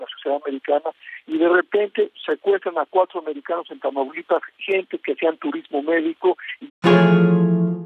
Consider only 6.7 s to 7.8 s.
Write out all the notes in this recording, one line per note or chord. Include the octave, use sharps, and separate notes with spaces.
E3 F3 A3 F4 G#4 C#5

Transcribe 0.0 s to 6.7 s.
la sociedad americana y de repente secuestran a cuatro americanos en Tamaulipas, gente que hacían turismo médico y